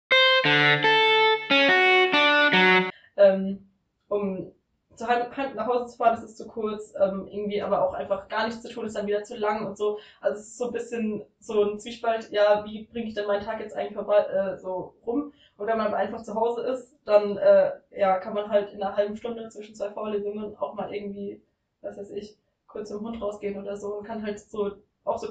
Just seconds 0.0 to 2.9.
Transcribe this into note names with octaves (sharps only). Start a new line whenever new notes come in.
C5
D3
A4
C#4
F#4
D4
F#3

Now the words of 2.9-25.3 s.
Ähm, um zu Heim, nach Hause zu fahren, das ist zu kurz. Ähm, irgendwie aber auch einfach gar nichts zu tun, ist dann wieder zu lang und so. Also es ist so ein bisschen so ein Zwiespalt, ja, wie bringe ich denn meinen Tag jetzt eigentlich vorbei, äh, so rum? Und wenn man einfach zu Hause ist, dann äh, ja, kann man halt in einer halben Stunde zwischen zwei Vorlesungen auch mal irgendwie, was weiß ich, kurz im Hund rausgehen oder so und kann halt so auch so